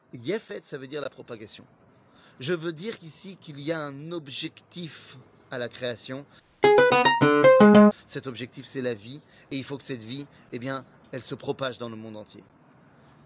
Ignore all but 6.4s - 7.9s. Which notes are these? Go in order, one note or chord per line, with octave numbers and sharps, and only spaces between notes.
G#4
B4
B3
A#5
D3
C5
G#3
G#3